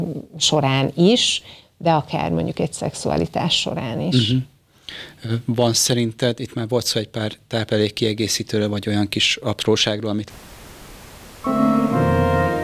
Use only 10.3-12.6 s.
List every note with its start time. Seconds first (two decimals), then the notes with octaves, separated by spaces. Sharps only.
11.44 D3 A3 A#3 C4 C#4 E5 C#6
11.92 F2 B2 D#3 F4 A#4 C5
12.32 D#4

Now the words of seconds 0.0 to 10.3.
során is de akár mondjuk egy szexualitás során is. Uh-huh. Van szerinted, itt már volt szó egy pár táplálék kiegészítőről, vagy olyan kis apróságról, amit